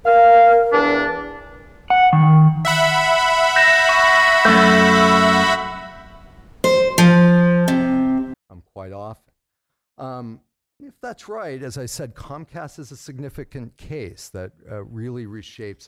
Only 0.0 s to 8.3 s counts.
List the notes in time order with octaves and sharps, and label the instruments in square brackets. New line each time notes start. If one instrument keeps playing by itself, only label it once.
[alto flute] A#4 [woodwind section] F5
[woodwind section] E2 D4
[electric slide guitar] F#5
D#3
[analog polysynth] E5 F#5 B5
[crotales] G6 A#6 E7
C#6
[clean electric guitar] F#2 A3 [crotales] G6
[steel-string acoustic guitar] C5
F3
C3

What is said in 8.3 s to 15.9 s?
um, quite often. If that's right, as I said, Comcast is a significant case that uh, really reshapes,